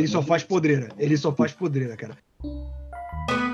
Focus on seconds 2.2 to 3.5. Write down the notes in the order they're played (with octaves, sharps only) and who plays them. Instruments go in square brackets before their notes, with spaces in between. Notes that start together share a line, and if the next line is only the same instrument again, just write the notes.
[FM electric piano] C2 D4
F5 B5
D#2 B5
[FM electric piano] A3 [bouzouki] B3 B4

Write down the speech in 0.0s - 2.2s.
ele só faz podreira. Ele só faz podreira, cara.